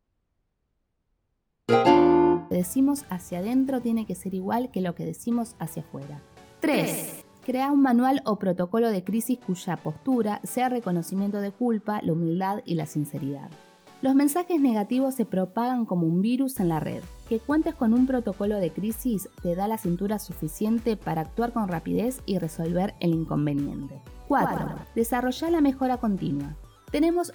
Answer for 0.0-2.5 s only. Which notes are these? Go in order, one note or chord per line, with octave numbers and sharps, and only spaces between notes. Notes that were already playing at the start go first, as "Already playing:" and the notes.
G#4 A#4 C5 C#5 E5 G5
E2 D4 F4 C#5 F5 A5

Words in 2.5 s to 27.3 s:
decimos hacia adentro tiene que ser igual que lo que decimos hacia afuera. 3. Crea un manual o protocolo de crisis cuya postura sea reconocimiento de culpa, la humildad y la sinceridad. Los mensajes negativos se propagan como un virus en la red. Que cuentes con un protocolo de crisis te da la cintura suficiente para actuar con rapidez y resolver el inconveniente. 4. Desarrolla la mejora continua. Tenemos